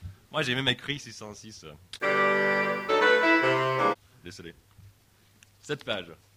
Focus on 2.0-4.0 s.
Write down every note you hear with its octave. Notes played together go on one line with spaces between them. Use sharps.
B2 D3 G3 D4 G4
D2 F#3 D#4 A4
A3 B4
E4
C3
E3 G3 G#3 A#3 D4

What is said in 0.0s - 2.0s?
Moi j'ai même écrit 606, euh,